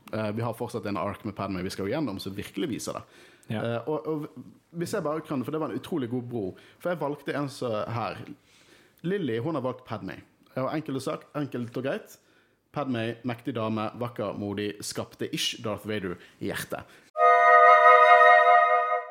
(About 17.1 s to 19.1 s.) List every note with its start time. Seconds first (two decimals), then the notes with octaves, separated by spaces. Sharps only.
17.17 B4 D#5 F5 D#6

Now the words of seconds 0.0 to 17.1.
Eh, vi har fortsatt en ark med Padme vi skal gå gjennom, som virkelig viser det. Ja. Eh, og, og hvis jeg bare kan, for det var en utrolig god bro For jeg valgte en som her. Lilly hun har valgt Padme. Og enkelt og, enkelt og greit. Padme, mektig dame, vakker, modig, skapte ish Darth Vader i hjertet.